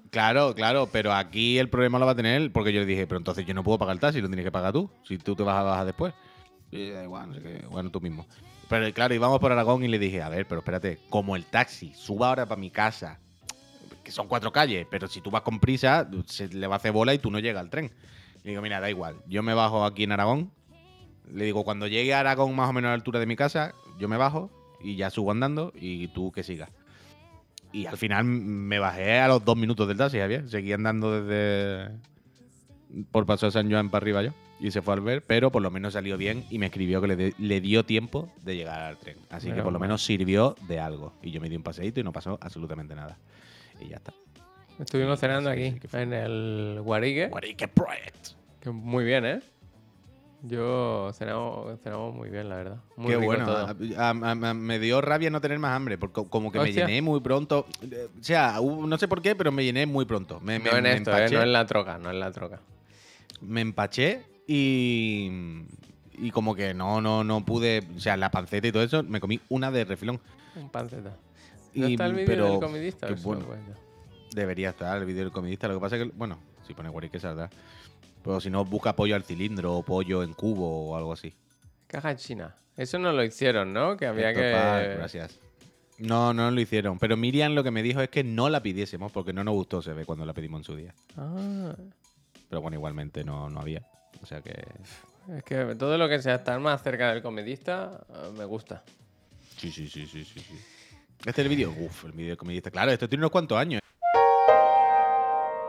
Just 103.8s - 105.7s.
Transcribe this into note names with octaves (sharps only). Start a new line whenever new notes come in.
F5
A#4 C#5 G5
C5 D#5